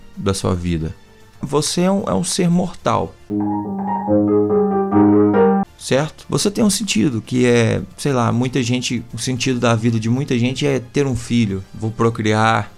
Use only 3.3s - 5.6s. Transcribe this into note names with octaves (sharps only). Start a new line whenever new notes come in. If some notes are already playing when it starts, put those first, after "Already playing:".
Already playing: G#2
G#5
A#5
G3
G#5
A#5
G#5
G#2 C5
G#4
G3 G#4
G4
G#2 G4
G#4
G3 A#4